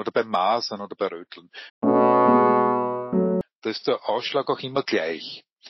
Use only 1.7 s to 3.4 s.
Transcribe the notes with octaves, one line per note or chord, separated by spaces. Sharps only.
B2 A3 C#4
G#3 B3
F#3 A3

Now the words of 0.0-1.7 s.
Oder bei Masern oder bei Röteln.